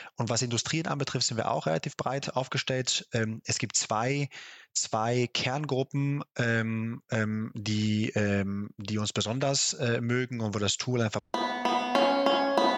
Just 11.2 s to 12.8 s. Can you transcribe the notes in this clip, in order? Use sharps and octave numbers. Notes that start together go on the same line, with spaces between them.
B3
B3
C#4
C#4
B3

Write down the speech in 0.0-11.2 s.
Und was Industrien anbetrifft, sind wir auch relativ breit aufgestellt. Ähm, es gibt zwei zwei Kerngruppen, ähm, ähm, die, die uns besonders äh, mögen und wo das Tool einfach